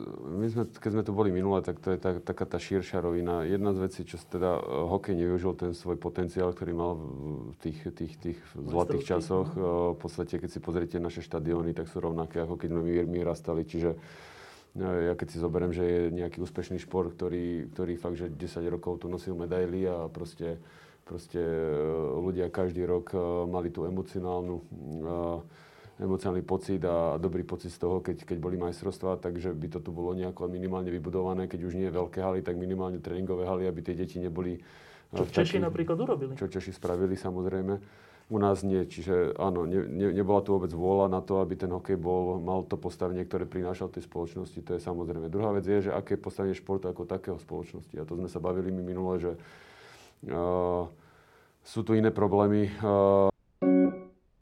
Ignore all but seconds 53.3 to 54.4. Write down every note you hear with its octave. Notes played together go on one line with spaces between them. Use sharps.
F#3 C#4 F#4 C#5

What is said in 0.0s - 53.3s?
my sme, keď sme tu boli minule, tak to je tá, taká tá širšia rovina. Jedna z vecí, čo teda e, hokej nevyužil ten svoj potenciál, ktorý mal v tých, tých, tých zlatých časoch. No. E, v podstate, keď si pozriete naše štadióny, tak sú rovnaké, ako keď sme my, my rastali. Čiže ja keď si zoberiem, že je nejaký úspešný šport, ktorý, ktorý fakt, že 10 rokov tu nosil medaily a proste, proste e, ľudia každý rok e, mali tú emocionálnu e, emocionálny pocit a dobrý pocit z toho, keď, keď boli majstrovstvá, takže by to tu bolo nejako minimálne vybudované, keď už nie veľké haly, tak minimálne tréningové haly, aby tie deti neboli... Čo Češi napríklad urobili. Čo Češi spravili, samozrejme u nás nie. Čiže áno, ne, ne, nebola tu vôbec vôľa na to, aby ten hokej bol, mal to postavenie, ktoré prinášal tej spoločnosti. To je samozrejme. Druhá vec je, že aké je postavenie športu ako takého spoločnosti. A to sme sa bavili mi minule, že uh, sú tu iné problémy.